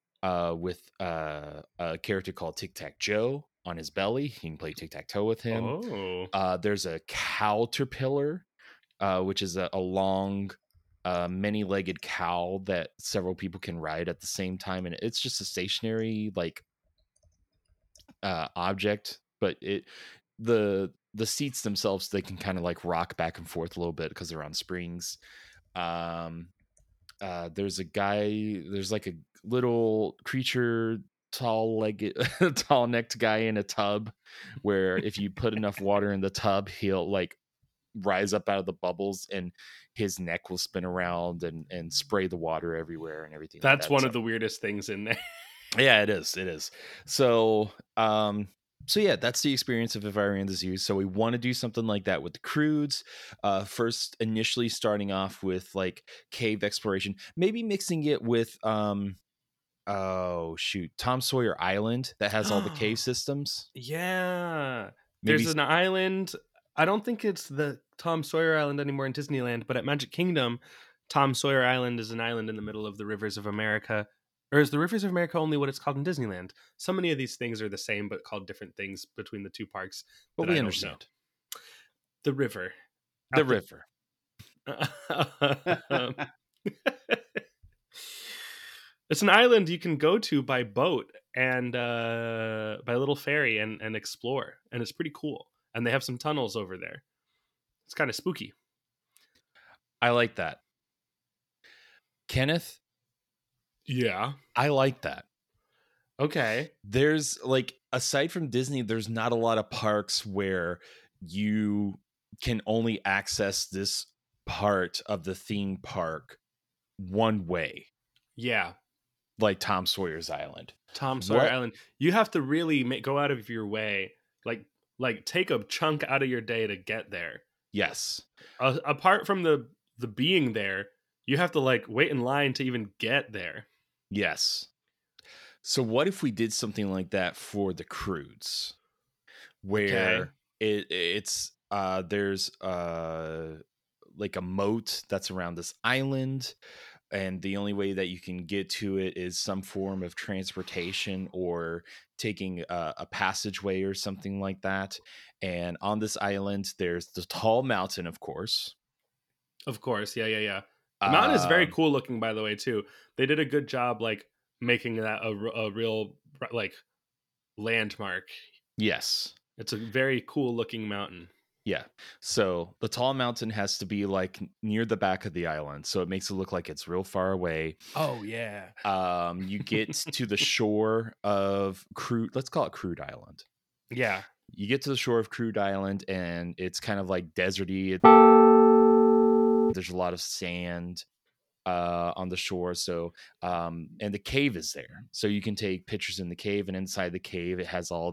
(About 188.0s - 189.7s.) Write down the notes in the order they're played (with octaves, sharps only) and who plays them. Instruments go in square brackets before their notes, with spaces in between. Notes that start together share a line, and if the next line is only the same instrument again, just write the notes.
[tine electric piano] A#3 G4 A4